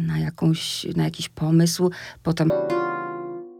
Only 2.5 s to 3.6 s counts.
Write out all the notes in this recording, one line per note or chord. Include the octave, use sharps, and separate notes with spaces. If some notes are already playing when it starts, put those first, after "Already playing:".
Already playing: C#3 E3 G3 B3 D4 F#4
F4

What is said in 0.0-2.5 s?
na, jakąś, na jakiś pomysł, potem